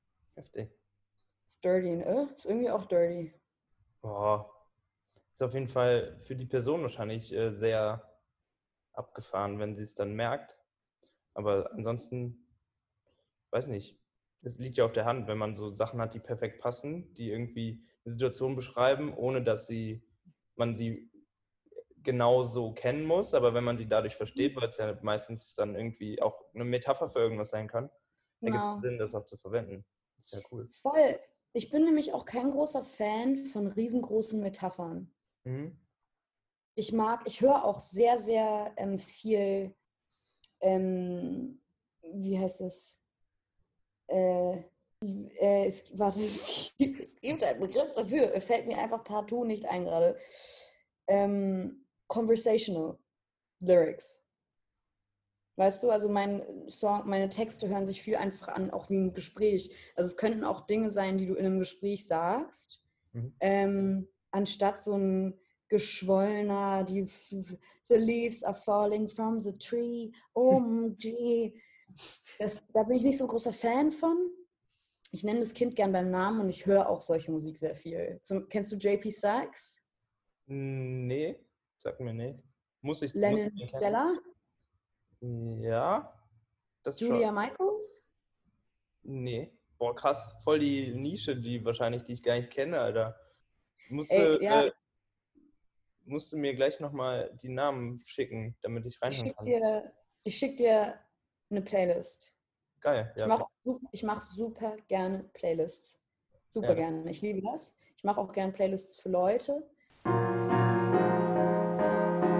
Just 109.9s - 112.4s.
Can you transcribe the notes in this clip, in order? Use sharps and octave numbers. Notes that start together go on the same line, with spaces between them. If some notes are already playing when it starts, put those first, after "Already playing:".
A#2 F#3 A#3 F4
A#2 F#3 A#3 F4
F3 G#3 D#4 F#4
F3 G#3 D#4 F#4
F3 G#3 D#4 F#4
F3 G#3 D#4 F#4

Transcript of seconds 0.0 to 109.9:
Heftig. Ist dirty, ne? Ist irgendwie auch dirty. Boah. Ist auf jeden Fall für die Person wahrscheinlich äh, sehr abgefahren, wenn sie es dann merkt. Aber ansonsten, weiß nicht. Es liegt ja auf der Hand, wenn man so Sachen hat, die perfekt passen, die irgendwie eine Situation beschreiben, ohne dass sie, man sie genauso kennen muss, aber wenn man sie dadurch versteht, weil es ja meistens dann irgendwie auch eine Metapher für irgendwas sein kann, dann genau. gibt es Sinn, das auch zu verwenden. Das ist ja cool. Voll. Ich bin nämlich auch kein großer Fan von riesengroßen Metaphern. Mhm. Ich mag, ich höre auch sehr, sehr ähm, viel, ähm, wie heißt es? Äh, äh, es, warte, es gibt, es gibt einen Begriff dafür, fällt mir einfach partout nicht ein gerade. Ähm, conversational Lyrics. Weißt du, also mein Song, meine Texte hören sich viel einfach an, auch wie ein Gespräch. Also es könnten auch Dinge sein, die du in einem Gespräch sagst, mhm. ähm, anstatt so ein geschwollener, die the leaves are falling from the tree, OMG. Das, da bin ich nicht so ein großer Fan von. Ich nenne das Kind gern beim Namen und ich höre auch solche Musik sehr viel. Zum, kennst du JP Sachs? Nee, sag mir nicht. Muss ich. Lennon muss ich Stella? Ja. Das Julia schon. Michaels? Nee. Boah, krass. Voll die Nische, die wahrscheinlich, die ich gar nicht kenne, Alter. Musst Ey, du, ja. äh, musst du mir gleich nochmal die Namen schicken, damit ich Ich reinhören schicke kann. dir, ich schick dir eine Playlist. Geil, Ich ja. mache ich mach super gerne Playlists. Super Ja. gerne. Ich liebe das. Ich mache auch gerne Playlists für Leute.